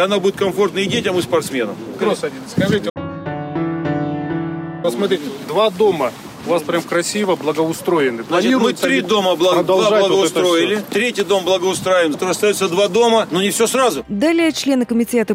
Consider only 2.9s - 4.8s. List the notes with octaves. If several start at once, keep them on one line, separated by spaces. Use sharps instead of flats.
G#1 F#2 E3 C#4
D3 D4
E3 E4
G#1 F#2 D3 E3 D4
E3 E4